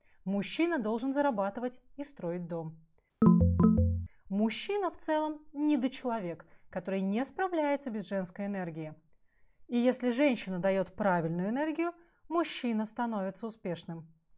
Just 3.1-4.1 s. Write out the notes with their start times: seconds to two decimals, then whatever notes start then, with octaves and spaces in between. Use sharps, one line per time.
3.22 F3 A3
3.41 F2
3.60 F3 A3
3.78 F2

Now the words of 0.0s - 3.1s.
Мужчина должен зарабатывать и строить дом.